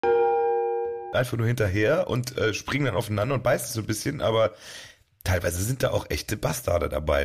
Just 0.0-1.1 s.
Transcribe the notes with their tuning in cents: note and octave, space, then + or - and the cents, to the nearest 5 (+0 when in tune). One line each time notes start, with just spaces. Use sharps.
F#4 -25 A#4 +10 G5 +35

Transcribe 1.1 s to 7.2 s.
einfach nur hinterher und äh, springen dann aufeinander und beißen so ein bisschen, aber teilweise sind da auch echte Bastarde dabei.